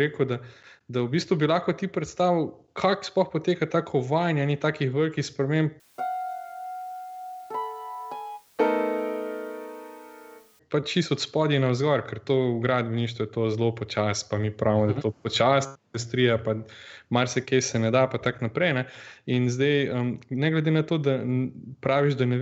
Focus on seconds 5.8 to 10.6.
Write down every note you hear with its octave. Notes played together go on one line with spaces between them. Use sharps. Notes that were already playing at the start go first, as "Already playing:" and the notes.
F5 F#5
A4 B5
G#5
A3 B3 D#4 A4 A#4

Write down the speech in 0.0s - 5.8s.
rekel, da, da v bistvu bi lahko ti predstavil, kako sploh poteka tako vajanje, ni takih velikih sprememb,